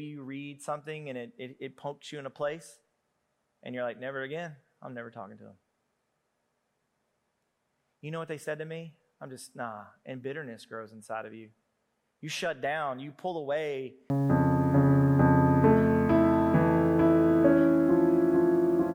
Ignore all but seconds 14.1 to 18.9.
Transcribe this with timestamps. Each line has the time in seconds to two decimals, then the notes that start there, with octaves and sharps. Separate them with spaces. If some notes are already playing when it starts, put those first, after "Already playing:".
Already playing: C#3
14.29 F2
14.74 C#3
15.19 F2
15.64 A3
16.09 E4
16.54 E3
16.99 E4
17.44 C#4
17.89 F3
18.34 F3
18.79 F3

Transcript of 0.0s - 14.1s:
you read something and it, it, it pokes you in a place, and you're like, never again? I'm never talking to them. You know what they said to me? I'm just, nah. And bitterness grows inside of you. You shut down, you pull away.